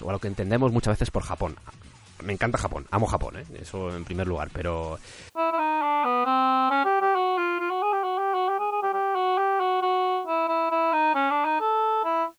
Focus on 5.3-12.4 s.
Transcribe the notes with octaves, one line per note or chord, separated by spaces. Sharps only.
E4
E4
D#4
D4
B3
C4
C#4
G4
G4
F#4
F4
F4
F#4
G#4
G4
F#4
G4
F#4
G4
G#4
G#4
G4
G4
F#4
G4
F#4
F#4
E4
E4
E4
D#4
C#4
D4
D#4
A4
E4